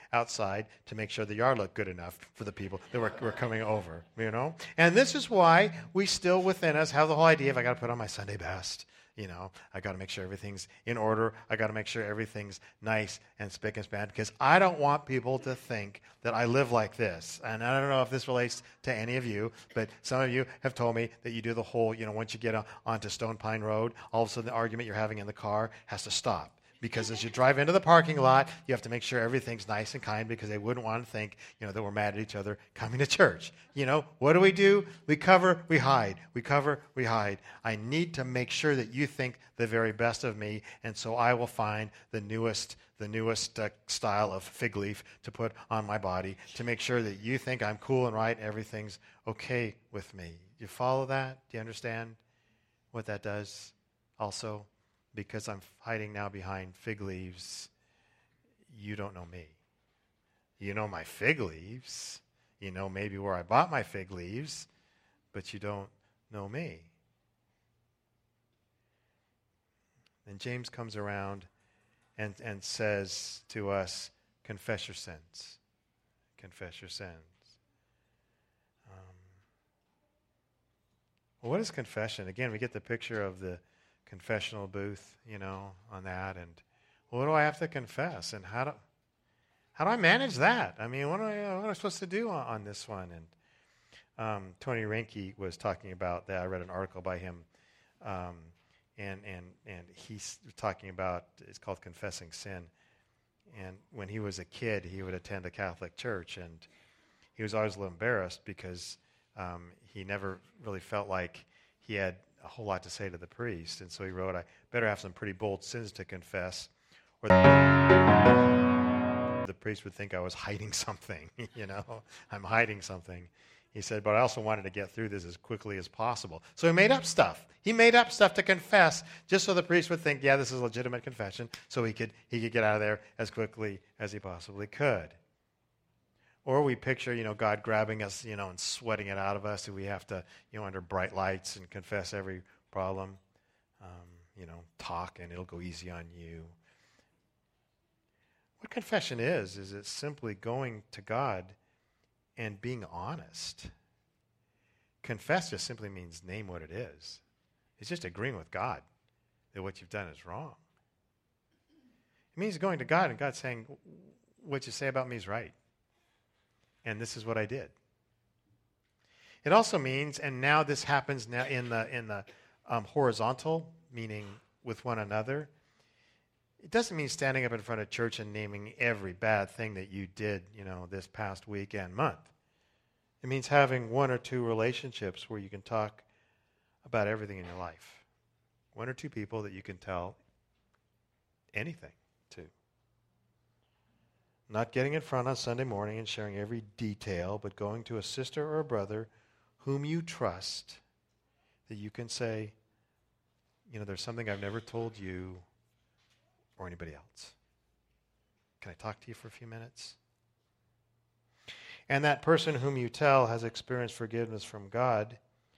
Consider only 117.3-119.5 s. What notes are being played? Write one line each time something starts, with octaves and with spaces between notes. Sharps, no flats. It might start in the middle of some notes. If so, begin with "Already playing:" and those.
Already playing: F#2 F#3
C#3
F#2 F#3
G#2 G#3
B2 B3